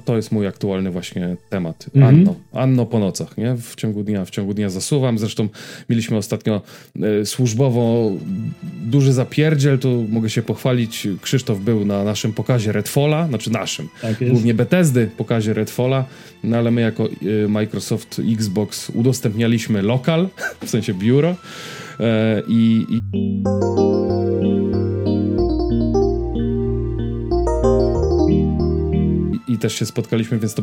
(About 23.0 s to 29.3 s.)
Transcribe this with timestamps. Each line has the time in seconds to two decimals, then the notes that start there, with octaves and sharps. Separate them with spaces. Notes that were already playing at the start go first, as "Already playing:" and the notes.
Already playing: G2
23.14 G3 A#3
23.45 G2 G4 C5
23.61 F4 A#4
23.77 A#3 D#4 G4
23.80 G3
23.93 F4
24.09 G2 F4
24.42 G3 A#3
24.73 G2 F4
25.06 G3 A#3 D#4
25.38 A#1 F4
25.49 D#4
25.59 F4
25.70 A#2 A#3
25.81 D#4
25.94 G4
26.02 A#1 F4
26.35 A#2 A#3
26.67 A#1
26.98 A#2 A#3
27.31 A#1 F4
27.47 A#4 D#5
27.63 A#2 A#3 G4 C5
27.80 F4
27.95 D#2 A#4
28.03 G4
28.11 F4
28.18 D#4 G4
28.28 D#3 G3 A#3
28.59 D#2 F4
28.93 D#3 G3 A#3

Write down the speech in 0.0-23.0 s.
to jest mój aktualny właśnie temat. Mhm. Anno. Anno po nocach, nie? W ciągu dnia, w ciągu dnia zasuwam. Zresztą mieliśmy ostatnio e, służbowo duży zapierdziel, tu mogę się pochwalić. Krzysztof był na naszym pokazie Redfalla, znaczy naszym, Tak głównie Bethesdy pokazie Redfalla, no ale my jako y, Microsoft Xbox udostępnialiśmy lokal, w sensie biuro e, i,